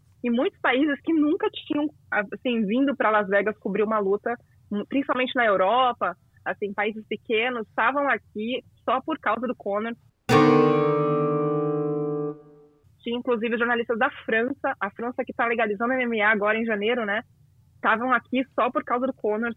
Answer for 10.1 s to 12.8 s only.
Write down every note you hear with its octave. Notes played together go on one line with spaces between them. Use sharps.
D3 D#3 B3